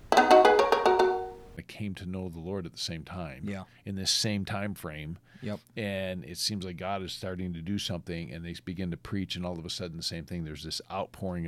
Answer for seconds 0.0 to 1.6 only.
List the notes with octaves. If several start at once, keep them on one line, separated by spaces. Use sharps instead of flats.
E4
B3 D#4
D#4 F#4
G#4 B4
A#4 C#5
A#4 C#5
F#4 A#4
F#4 A#4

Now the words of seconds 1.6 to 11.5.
of came to know the Lord at the same time. Yeah. In this same time frame. Yep. And it seems like God is starting to do something, and they begin to preach, and all of a sudden, the same thing. There's this outpouring